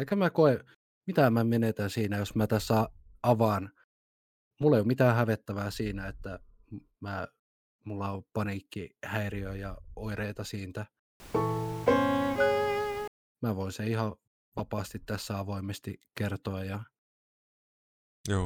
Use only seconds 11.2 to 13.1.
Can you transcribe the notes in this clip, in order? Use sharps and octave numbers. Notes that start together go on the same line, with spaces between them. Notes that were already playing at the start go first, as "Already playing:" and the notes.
A#2 E3 A4 C#6
G1 C#4 C5
G#4 C#5 F#6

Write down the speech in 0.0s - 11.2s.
Eikä mä koe, mitä mä menetän siinä, jos mä tässä avaan mulla ei ole mitään hävettävää siinä, että mä, mulla on paniikkihäiriö ja oireita siitä.